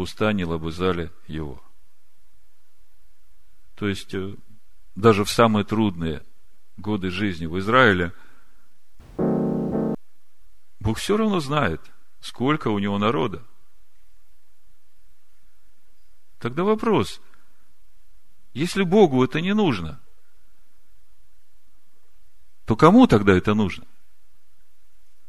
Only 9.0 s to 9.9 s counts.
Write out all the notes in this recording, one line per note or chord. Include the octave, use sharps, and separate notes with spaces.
D#3 F#3 A3 C4
D#3 F#3 A3 C4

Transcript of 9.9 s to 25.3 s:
Бог все равно знает, сколько у него народа. Тогда вопрос, если Богу это не нужно, то кому тогда это нужно?